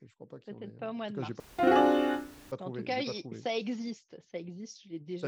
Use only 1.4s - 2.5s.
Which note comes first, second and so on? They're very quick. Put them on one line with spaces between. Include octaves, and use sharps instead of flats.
F4 C4 F#4 G#4 D4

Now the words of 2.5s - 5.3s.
en tout cas, ça existe. Ça existe. Je l'ai déjà.